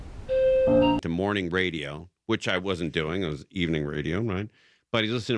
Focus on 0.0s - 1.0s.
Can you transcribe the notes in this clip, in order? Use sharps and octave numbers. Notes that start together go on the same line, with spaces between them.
C5
A#1
A#5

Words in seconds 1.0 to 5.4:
to morning radio, which I wasn't doing. It was evening radio, right? But he's listening